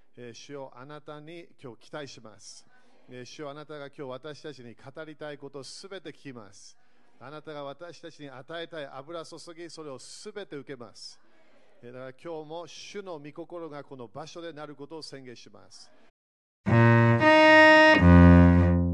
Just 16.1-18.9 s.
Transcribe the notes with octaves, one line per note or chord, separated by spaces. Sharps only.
A#2
D#4
F2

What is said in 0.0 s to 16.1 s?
主よあなたに今日期待します。主よあなたが今日私たちに語りたいことをすべて聞きます。あなたが私たちに与えたい油注ぎ、それをすべて受けます。えだから今日も主の御心がこの場所でなることを宣言します。